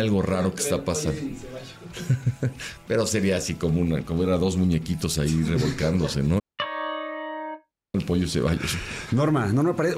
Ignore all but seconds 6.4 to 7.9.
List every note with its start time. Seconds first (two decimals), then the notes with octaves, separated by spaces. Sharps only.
6.60 D#4 C#5 D5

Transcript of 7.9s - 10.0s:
El pollo Ceballos. Norma, Norma Paredes.